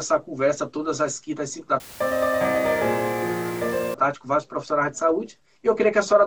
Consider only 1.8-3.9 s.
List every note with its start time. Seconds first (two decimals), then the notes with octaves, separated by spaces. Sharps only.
2.00 C4 D5
2.12 D#5
2.22 D5
2.34 D#5
2.41 C2 D5
2.55 D#5
2.65 A#4 D5
2.81 A#2 G#4 C5
3.22 F3
3.61 A#3 D5
3.72 C5